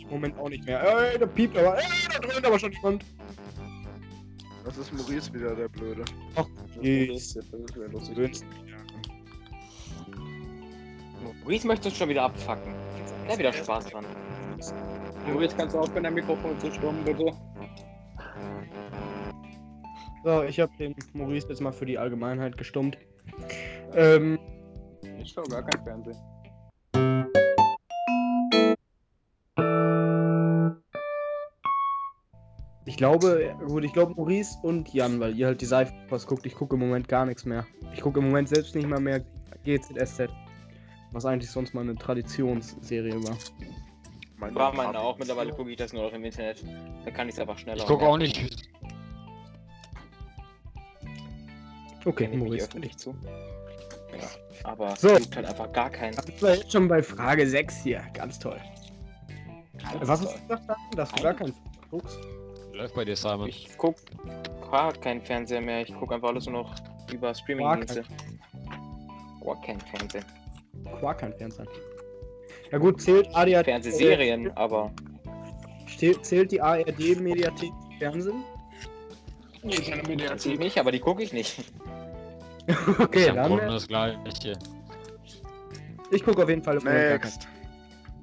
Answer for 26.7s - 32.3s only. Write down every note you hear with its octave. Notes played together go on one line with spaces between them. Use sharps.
C3
C#5
A5
F5
B3 F5
G#3 A#3 E4 A4 B4 E5
E3 A4 D5
D5
C#6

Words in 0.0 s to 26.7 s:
ich im Moment auch nicht mehr. Ey, da piept aber. Ey, da dröhnt aber schon jemand. Das ist Maurice wieder, der Blöde. Ach. Dröhnst. Maurice möchte uns schon wieder abfacken. Da wieder Spaß dran. Maurice, kannst du aufhören, dein Mikrofon zu stummen, bitte? So, ich habe den Maurice jetzt mal für die Allgemeinheit gestummt. Ähm, Ich schau gar kein Fernsehen.